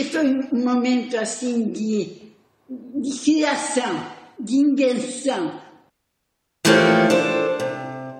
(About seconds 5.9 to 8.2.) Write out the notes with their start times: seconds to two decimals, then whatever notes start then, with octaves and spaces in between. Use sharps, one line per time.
6.65 E3 F3 A3 A#3 C#4 G4
7.10 D4 A4 C5
7.60 C3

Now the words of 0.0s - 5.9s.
foi um momento assim de de criação, de invenção.